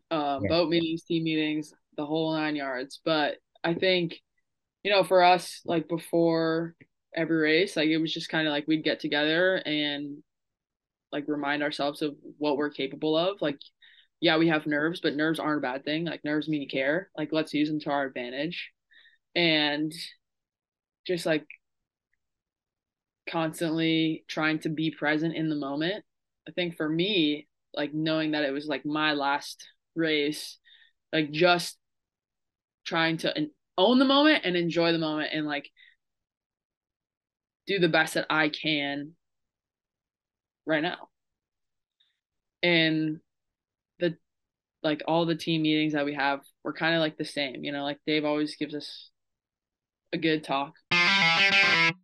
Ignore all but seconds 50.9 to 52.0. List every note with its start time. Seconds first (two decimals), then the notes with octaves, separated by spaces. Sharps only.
50.92 F3
51.07 G3
51.22 E3
51.37 G3
51.52 G3
51.63 F3
51.72 E3